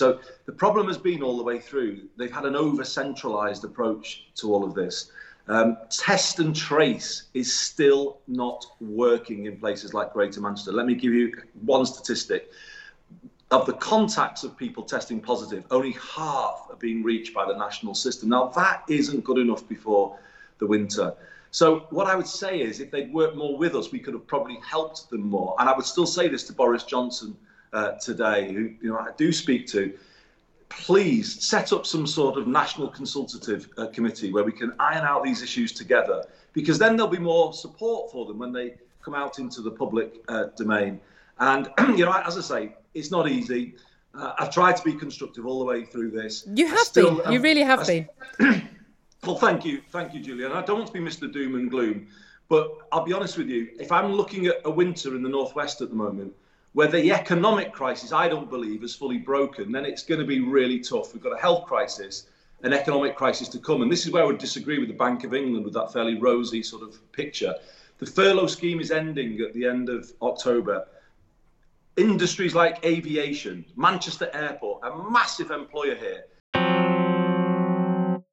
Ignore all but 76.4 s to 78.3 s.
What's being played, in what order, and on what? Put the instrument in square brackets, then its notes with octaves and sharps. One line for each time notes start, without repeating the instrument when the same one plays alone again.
[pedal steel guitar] F3 F#3 C4